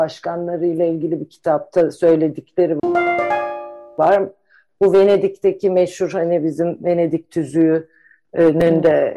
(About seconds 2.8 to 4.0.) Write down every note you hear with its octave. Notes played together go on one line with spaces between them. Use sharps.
F4
F5
F5
D5
G#5